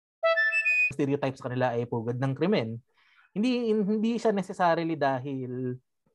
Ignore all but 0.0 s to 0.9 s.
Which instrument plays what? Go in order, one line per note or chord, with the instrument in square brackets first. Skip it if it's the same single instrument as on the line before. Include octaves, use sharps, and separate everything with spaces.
[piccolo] E5
A6
E7
D#7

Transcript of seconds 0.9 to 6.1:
stereotype sa kanila ay pugad ng krimen? Hindi, hindi siya necessarily dahil